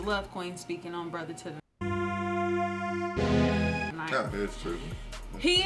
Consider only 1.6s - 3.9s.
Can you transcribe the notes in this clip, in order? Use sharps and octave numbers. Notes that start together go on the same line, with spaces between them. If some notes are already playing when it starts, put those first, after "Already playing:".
G2 F4
E2 C3 G#3 B3
G#5 D#7